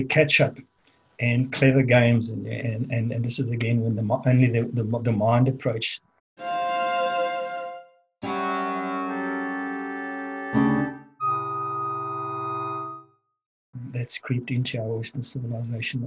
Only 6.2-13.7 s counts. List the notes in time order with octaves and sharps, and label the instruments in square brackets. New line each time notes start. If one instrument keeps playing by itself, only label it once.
[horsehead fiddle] C5 F5
[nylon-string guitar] G3 [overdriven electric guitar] C#4 F#4 [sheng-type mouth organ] E5
[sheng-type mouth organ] G4 A4
[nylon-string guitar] D2 C#3 D4
[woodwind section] A2 C3 D#6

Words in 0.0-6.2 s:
catch up and clever games. And, and, and, and this is again when the, only the, the, the mind approach